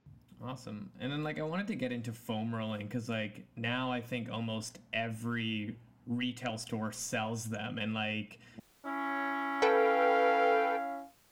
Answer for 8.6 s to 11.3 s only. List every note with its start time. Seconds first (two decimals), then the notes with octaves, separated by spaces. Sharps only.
8.85 C#4 E4 C#5
9.62 A4 B4 F5 G5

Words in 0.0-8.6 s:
Awesome. And then like I wanted to get into foam rolling because like now I think almost every retail store sells them and like